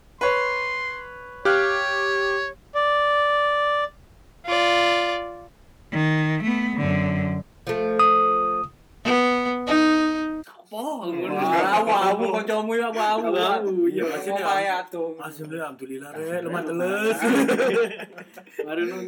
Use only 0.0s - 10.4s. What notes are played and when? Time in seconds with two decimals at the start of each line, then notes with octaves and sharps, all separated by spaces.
0.21 B4 C#5 C6
1.45 G4 C#5 F5 F6 F#6
2.75 D5
4.46 F4 D5
5.93 D#3
6.43 A3 B3
6.76 F#2 D3
7.67 F3 A3
8.00 D#6
9.04 B3
9.67 D#4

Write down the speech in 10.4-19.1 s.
gak apa. Ngono. Wah, awu kancamu ya awu. Awu, iya, pasti asine, kaya tuh. Alhamdulillah, alhamdulillah rek, lemah teles. Baru nu